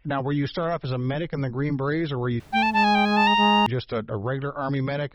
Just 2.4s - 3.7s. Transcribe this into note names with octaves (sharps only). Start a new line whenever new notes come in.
A3 G5
A5
G#3 A5
G#5
G5
G#5
A5
A#5
G#3